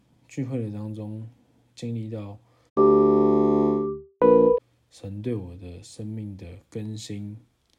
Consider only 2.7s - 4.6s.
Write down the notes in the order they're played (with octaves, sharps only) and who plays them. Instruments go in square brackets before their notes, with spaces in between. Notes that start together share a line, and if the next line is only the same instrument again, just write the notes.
[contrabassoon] D2 [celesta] G4 D6
[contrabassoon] A#1 [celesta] A#4 [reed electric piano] B4